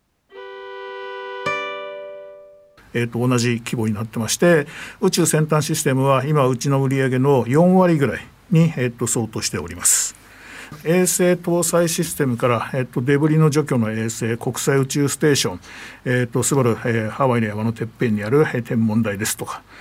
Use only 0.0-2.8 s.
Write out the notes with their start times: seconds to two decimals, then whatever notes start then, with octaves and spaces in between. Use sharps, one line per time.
0.31 G4 B4
1.46 D5